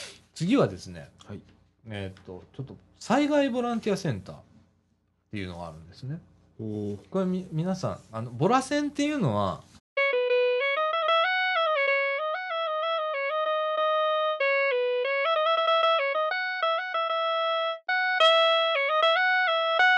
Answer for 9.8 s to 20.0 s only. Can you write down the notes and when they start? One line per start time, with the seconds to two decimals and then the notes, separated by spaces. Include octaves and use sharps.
9.97 C#5
10.13 B4
10.30 B4
10.60 C#5
10.76 D#5
10.93 E5
11.02 D#5
11.08 E5
11.24 F#5
11.56 E5
11.66 D#5
11.77 C#5
11.87 C#5
12.19 D#5
12.34 F#5
12.50 E5
12.67 D#5
12.83 E5
12.98 D#5
13.14 C#5
13.30 D#5
13.46 D#5
13.77 D#5
14.41 C#5
14.72 B4
15.04 C#5
15.25 E5
15.36 D#5
15.46 E5
15.57 E5
15.67 E5
15.83 E5
15.99 C#5
16.15 D#5
16.31 F#5
16.62 E5
16.78 F#5
16.94 E5
17.10 E5
17.89 F#5
18.20 E5
18.75 C#5
18.89 D#5
19.02 E5
19.16 F#5
19.47 E5
19.79 F#5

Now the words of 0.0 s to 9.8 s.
次はですね、はい。えーっと、ちょっと災害ボランティアセンターっていうのがあるんですね。これみ皆さんあのボラセンっていうのは